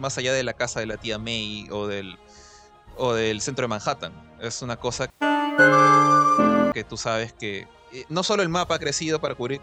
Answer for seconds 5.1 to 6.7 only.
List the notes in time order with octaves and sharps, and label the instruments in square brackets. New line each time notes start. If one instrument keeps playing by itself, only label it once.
[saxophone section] D4 D#4
[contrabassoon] D3 [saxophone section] G#4 A4 C5 [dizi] F#6
[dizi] D6
[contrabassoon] F1 [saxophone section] F2 D4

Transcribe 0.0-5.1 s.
más allá de la casa de la tía May o del, o del centro de Manhattan. Es una cosa